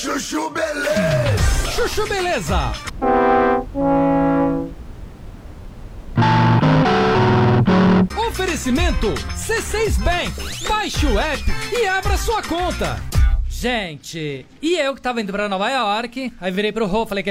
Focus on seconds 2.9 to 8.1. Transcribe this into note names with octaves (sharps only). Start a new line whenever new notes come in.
B3 C4 E4 G4
E3 C#4
A#2 E3 A5
D3 D#3 C4 D4 C5
G3 F#4 A4 F#5 G5
G#2 B2 F#4 A#5
F#2 A2 F#3 F#4 G#4 C#5